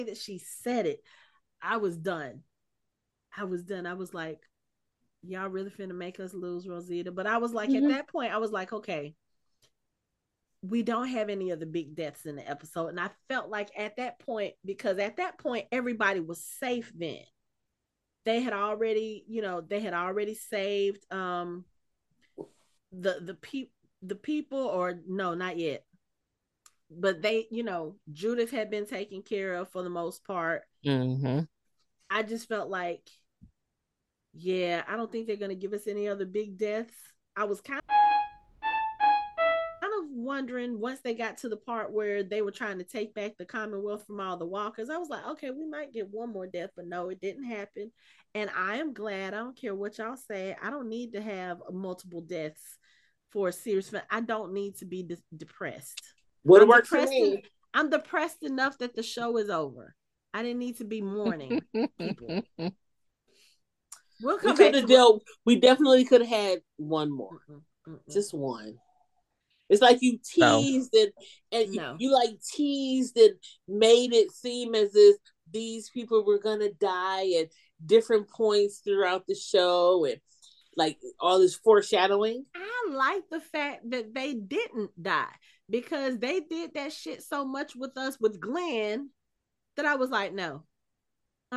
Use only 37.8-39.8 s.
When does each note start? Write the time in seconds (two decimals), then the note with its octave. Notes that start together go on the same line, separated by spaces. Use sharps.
37.90 G#5
38.63 A5
39.00 G#5
39.38 E5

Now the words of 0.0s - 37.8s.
that she said it, I was done. I was done. I was like, y'all really finna make us lose Rosita. But I was like, mm-hmm. at that point, I was like, okay, we don't have any of the big deaths in the episode. And I felt like at that point, because at that point, everybody was safe then. They had already, you know, they had already saved um the the people the people or no, not yet. But they, you know, Judith had been taken care of for the most part. Mm-hmm. I just felt like yeah, I don't think they're going to give us any other big deaths. I was kind